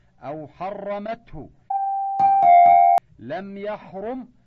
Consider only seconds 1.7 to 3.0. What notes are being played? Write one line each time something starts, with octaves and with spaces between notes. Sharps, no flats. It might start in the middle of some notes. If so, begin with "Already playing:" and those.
Already playing: G5
G5
F5
G5